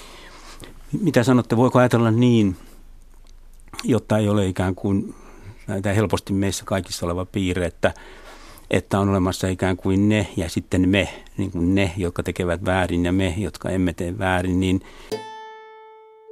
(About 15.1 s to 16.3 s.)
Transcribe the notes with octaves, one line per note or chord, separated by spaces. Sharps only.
A4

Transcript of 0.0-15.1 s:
Mitä sanotte, voiko ajatella niin, jotta ei ole ikään kuin näitä helposti meissä kaikissa oleva piirre, että, että on olemassa ikään kuin ne ja sitten me, niin kuin ne, jotka tekevät väärin ja me, jotka emme tee väärin, niin,